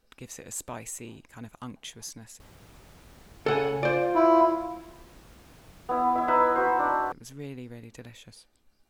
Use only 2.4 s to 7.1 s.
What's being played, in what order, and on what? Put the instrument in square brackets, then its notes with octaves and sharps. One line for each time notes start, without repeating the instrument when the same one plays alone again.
[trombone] C#3 [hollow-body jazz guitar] A4 F#5 G#5
[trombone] F4 [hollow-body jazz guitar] C5 D5
[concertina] E4
[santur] B3 E4
E4 E5
D#4 E4 B4 E5
F#4 C5
D4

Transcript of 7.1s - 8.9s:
It was really really delicious.